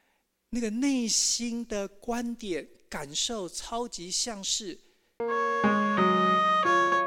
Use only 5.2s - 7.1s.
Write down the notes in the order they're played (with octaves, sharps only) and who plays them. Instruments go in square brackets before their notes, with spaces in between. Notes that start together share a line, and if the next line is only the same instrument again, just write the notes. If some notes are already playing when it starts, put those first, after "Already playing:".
Already playing: [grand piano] A#3
[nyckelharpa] C#5
[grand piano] G#3
[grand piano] F#3 [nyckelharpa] D#5
[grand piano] F4 [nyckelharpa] C#5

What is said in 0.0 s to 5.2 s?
那个内心的观点感受，超级像是